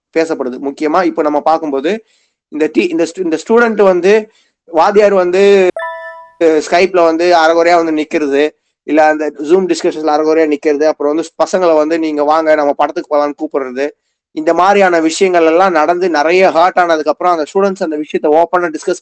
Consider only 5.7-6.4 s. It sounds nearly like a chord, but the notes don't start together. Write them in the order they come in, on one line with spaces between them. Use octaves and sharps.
E5 A6 B5